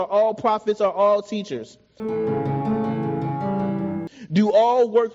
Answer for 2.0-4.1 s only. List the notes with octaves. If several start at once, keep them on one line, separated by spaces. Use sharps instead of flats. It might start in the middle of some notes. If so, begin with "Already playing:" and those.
Already playing: A3
E3
C#3
C#3
A3
E3
C#3
C#3
G3
E3
G2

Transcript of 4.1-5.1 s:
Do all work